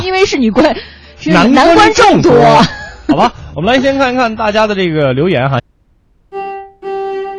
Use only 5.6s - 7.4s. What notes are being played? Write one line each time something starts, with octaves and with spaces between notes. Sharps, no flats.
G4
G4